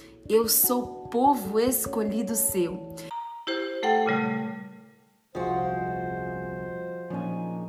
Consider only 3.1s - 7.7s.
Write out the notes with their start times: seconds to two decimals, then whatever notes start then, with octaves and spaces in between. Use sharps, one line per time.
3.11 A#5
3.47 E4 G4 C5
3.83 A3 A4 F#5 G5
4.06 A#2 C#3 G3 A3
5.35 D#1 C2 F3 G#3 F4 F#4 C5
7.10 A#2 F3 C#4 D#4 G#5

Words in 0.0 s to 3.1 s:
eu sou povo escolhido seu.